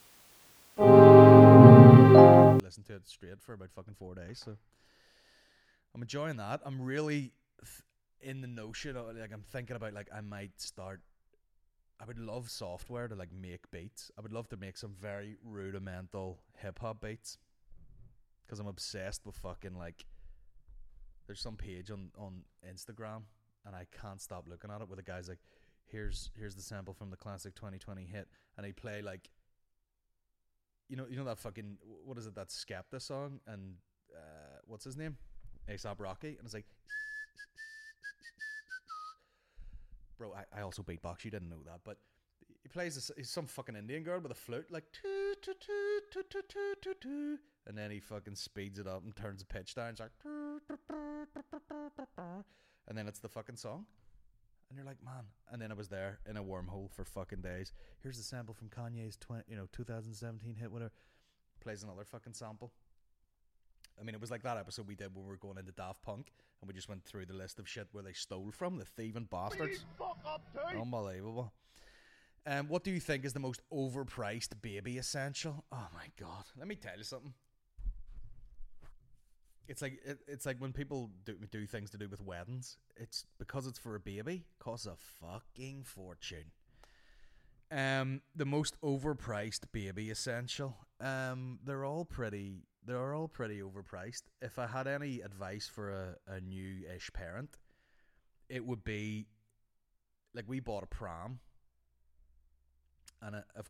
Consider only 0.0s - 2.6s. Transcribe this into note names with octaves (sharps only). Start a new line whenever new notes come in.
A2 D#3 G#3 C4 G4
B2 D3 A#3 G4
F3 D#5 G#5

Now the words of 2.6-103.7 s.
listened to it straight for about fucking four days. So I'm enjoying that. I'm really th- in the notion of like I'm thinking about like I might start. I would love software to like make beats. I would love to make some very rudimental hip hop beats because I'm obsessed with fucking like. There's some page on on Instagram and I can't stop looking at it. Where the guy's like, "Here's here's the sample from the classic 2020 hit," and he play like, you know, you know that fucking what is it that Skepta song and uh, what's his name, ASAP Rocky, and it's like, bro, I, I also beatbox. You didn't know that, but he plays this, he's some fucking Indian girl with a flute, like toot, toot, toot, toot, toot, toot, and then he fucking speeds it up and turns the pitch down. It's like, and then it's the fucking song. And you're like, man. And then I was there in a wormhole for fucking days. Here's the sample from Kanye's 20, you know 2017 hit, whatever. Plays another fucking sample. I mean, it was like that episode we did when we were going into Daft Punk, and we just went through the list of shit where they stole from the thieving bastards. Unbelievable. Um, what do you think is the most overpriced baby essential? Oh my god! Let me tell you something it's like it, it's like when people do do things to do with weddings. It's because it's for a baby, costs a fucking fortune. Um, the most overpriced baby essential. Um, they're all pretty. They're all pretty overpriced. If I had any advice for a, a new ish parent, it would be like we bought a pram and uh, of